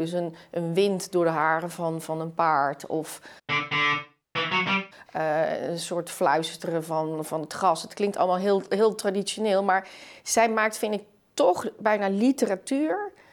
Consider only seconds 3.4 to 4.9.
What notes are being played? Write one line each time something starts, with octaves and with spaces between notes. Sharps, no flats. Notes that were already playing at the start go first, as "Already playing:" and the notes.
D3
D3
E3
F#3
G3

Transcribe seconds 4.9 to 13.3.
eh, een soort fluisteren van, van het gras. Het klinkt allemaal heel, heel traditioneel, maar zij maakt, vind ik, toch bijna literatuur.